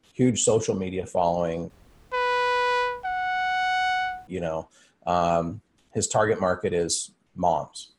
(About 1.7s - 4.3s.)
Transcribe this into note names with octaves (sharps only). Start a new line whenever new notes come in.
B4
F#5